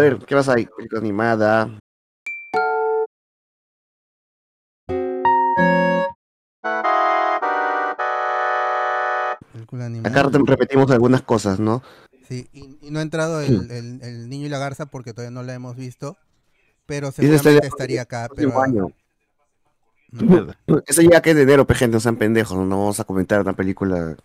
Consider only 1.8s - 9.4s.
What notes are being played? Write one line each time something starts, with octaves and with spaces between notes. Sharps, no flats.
D7
A4 F#5 F6
C4 F#4 G#4
A#5
F3 A3 C4 C#5
A3 E4 B4 F#5
E4 F#4 G#4 D#5 F5 C6
D4 D#4 F#4 G4 A#4 B4
F#4 A4 B4 D5 D#5 G#5